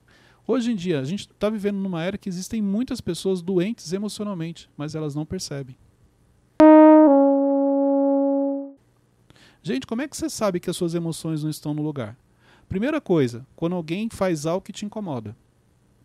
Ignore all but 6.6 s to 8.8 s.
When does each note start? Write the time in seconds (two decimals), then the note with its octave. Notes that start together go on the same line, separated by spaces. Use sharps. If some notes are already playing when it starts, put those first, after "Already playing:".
Already playing: D#4
7.07 C#4